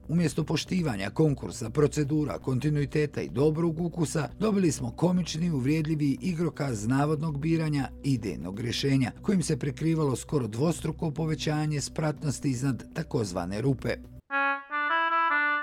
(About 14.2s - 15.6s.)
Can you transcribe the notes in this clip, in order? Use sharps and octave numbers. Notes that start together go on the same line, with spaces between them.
C#4
D4
E4
E4
D4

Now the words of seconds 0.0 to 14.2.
Umjesto poštivanja konkursa, procedura, kontinuiteta i dobrog ukusa, dobili smo komični, uvrijedljivi igrokaz navodnog biranja idejnog rješenja, kojim se prekrivalo skoro dvostruko povećanje spratnosti iznad takozvane rupe.